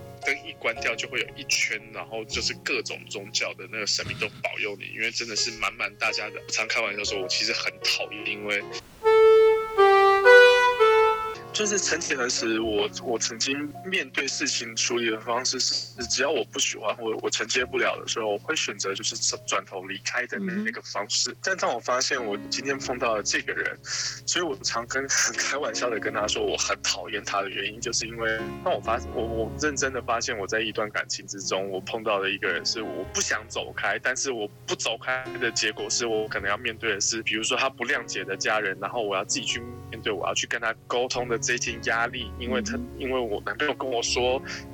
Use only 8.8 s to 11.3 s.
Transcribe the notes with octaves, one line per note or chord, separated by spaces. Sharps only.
A4
G4
B4
A4